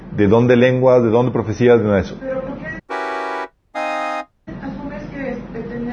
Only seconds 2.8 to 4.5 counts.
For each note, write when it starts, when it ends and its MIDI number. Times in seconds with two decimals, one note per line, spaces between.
2.90 3.44 61
2.90 3.44 64
2.90 3.44 66
2.90 3.44 67
2.90 3.44 70
2.90 3.44 71
3.75 4.20 60
3.75 4.20 63
3.75 4.20 75
3.75 4.20 77
3.75 4.20 80
3.75 4.20 87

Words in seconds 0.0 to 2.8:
de dónde lenguas, de dónde profecías, de nada de eso. ¿Pero por qué